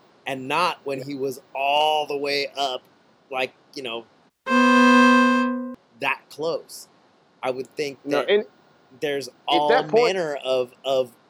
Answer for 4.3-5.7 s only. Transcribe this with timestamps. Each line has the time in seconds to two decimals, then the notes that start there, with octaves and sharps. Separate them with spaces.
4.48 B3 C5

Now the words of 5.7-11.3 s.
that close. I would think No, that and there's all that point- manner of of